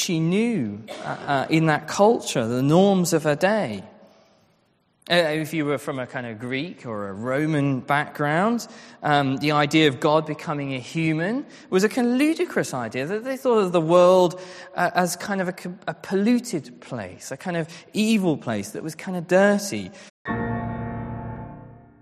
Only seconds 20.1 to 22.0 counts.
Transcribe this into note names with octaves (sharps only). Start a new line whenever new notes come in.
D1 A#1 A#3 C#6 A6 A#6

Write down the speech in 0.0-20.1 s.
she knew uh, uh, in that culture, the norms of her day. Uh, if you were from a kind of Greek or a Roman background, um, the idea of God becoming a human was a kind of ludicrous idea. That they thought of the world uh, as kind of a, a, polluted place, a kind of evil place that was kind of dirty.